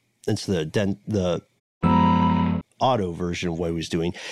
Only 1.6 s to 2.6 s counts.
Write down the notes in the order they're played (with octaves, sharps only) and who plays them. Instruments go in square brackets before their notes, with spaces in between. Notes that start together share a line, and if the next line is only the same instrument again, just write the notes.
[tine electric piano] F#2 G#3 E6 [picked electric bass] F3 B3 [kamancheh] A#5 B5